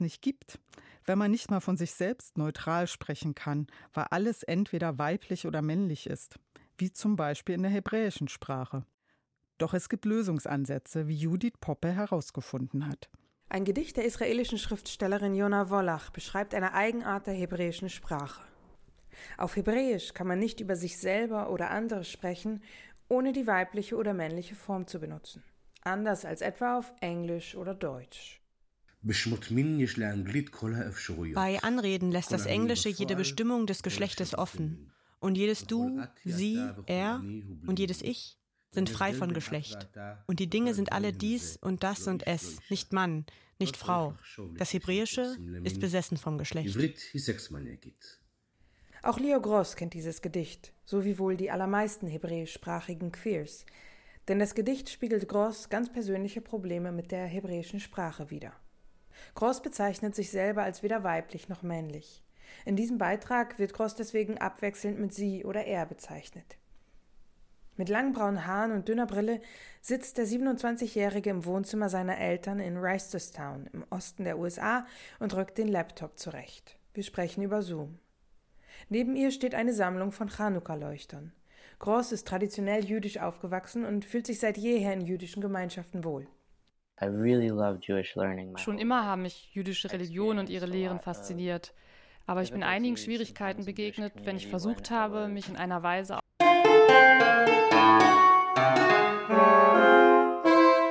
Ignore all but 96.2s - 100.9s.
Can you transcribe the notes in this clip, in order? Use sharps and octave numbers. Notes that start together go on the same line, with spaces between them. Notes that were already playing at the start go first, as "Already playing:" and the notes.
F4
A4
C4
A#3
A4
A2
F#4
C3
F#4
G#3
G3 A3 G#4 C#5
C4 F4 G#4 C5
E4 C5